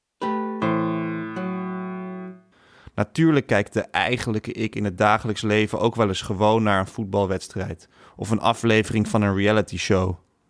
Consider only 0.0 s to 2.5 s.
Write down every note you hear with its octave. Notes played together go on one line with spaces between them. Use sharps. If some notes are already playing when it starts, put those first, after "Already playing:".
A3 G4 B4
A2 E3 C5
F#3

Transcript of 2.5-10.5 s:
Natuurlijk kijkt de eigenlijke ik in het dagelijks leven ook wel eens gewoon naar een voetbalwedstrijd of een aflevering van een reality show.